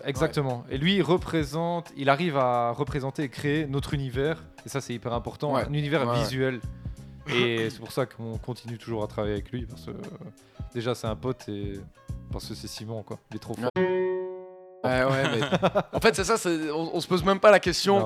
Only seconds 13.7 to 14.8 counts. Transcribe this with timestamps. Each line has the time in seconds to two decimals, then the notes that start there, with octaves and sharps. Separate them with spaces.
13.76 F#3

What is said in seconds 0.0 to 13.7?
Exactement. Et lui, il représente, il arrive à représenter et créer notre univers. Et ça, c'est hyper important. Ouais. Un univers Ouais, visuel. Et c'est pour ça qu'on continue toujours à travailler avec lui. Parce que euh, déjà, c'est un pote et parce que c'est Simon, quoi. Il est trop fort.